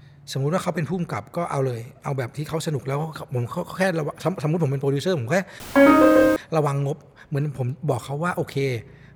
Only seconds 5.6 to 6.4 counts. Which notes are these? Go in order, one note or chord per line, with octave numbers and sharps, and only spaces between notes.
C#4
D#4
C5
C5